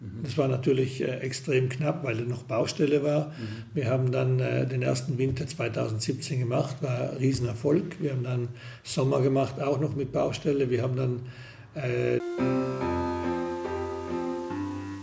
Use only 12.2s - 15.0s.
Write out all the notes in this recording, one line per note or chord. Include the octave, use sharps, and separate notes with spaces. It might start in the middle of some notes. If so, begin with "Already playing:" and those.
Already playing: F4
C3 G3 C4
F2
F3 C4
F2 G4
F3 C4
G2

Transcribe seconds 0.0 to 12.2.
das war natürlich äh, extrem knapp, weil da noch Baustelle war. Mhm. Wir haben dann äh, den ersten Winter 2017 gemacht, war ein Riesenerfolg. Wir haben dann Sommer gemacht, auch noch mit Baustelle. Wir haben dann äh,